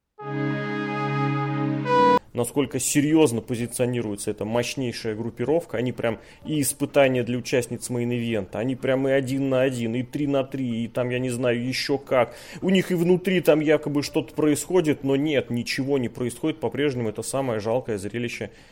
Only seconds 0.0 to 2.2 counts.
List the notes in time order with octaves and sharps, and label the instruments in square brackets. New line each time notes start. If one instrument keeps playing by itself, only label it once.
[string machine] C#3 G#3 D#4 [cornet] G#4
[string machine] G2 D#3 G3 A#3 C#4 [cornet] B4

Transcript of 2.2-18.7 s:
насколько серьезно позиционируется эта мощнейшая группировка. Они прям и испытания для участниц main event а, они прям и один на один, и три на три, и там, я не знаю, еще как. У них и внутри там якобы что-то происходит, но нет, ничего не происходит. По-прежнему это самое жалкое зрелище